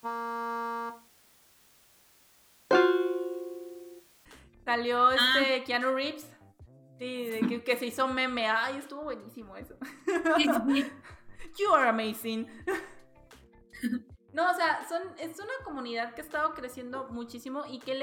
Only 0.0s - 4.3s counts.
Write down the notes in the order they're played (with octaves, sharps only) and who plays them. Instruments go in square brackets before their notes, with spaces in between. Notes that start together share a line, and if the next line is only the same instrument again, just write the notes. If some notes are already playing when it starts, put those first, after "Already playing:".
[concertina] A#3
[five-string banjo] F4 F#4 C5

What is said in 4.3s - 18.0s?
salió este Keanu Reeves. Sí, de que, que se hizo meme. Ay, estuvo buenísimo eso. Sí, sí. You are amazing. No, o sea, son, es una comunidad que ha estado creciendo muchísimo y que el